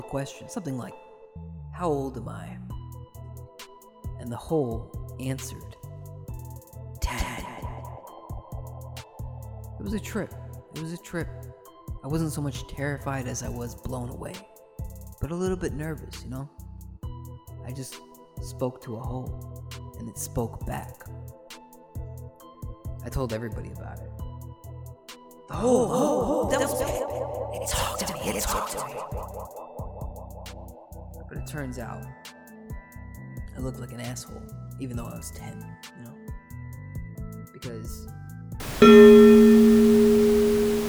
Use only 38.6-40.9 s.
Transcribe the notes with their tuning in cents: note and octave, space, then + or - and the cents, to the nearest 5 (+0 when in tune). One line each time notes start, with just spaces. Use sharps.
A3 +40 G#4 +0